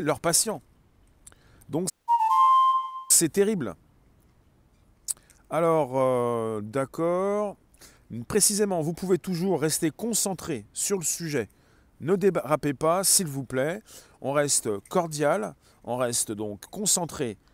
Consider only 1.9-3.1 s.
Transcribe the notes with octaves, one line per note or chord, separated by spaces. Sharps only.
A#5
A5
C6